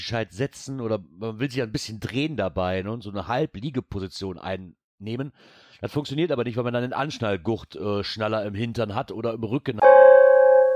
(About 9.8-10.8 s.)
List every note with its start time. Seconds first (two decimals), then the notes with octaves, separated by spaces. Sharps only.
9.82 C5 C#5 G#5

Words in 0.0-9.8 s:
gescheit setzen oder man will sich ein bisschen drehen dabei ne, und so eine Halbliegeposition einnehmen. Das funktioniert aber nicht, weil man dann einen Anschnallgurt äh, Schnaller im Hintern hat oder im Rücken